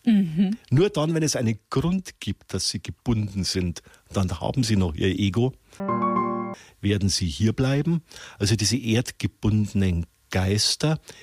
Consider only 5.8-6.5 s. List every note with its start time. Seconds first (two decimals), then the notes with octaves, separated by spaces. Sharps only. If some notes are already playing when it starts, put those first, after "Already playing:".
Already playing: G3
5.88 A#2 C6
6.02 C#6
6.15 G3 C6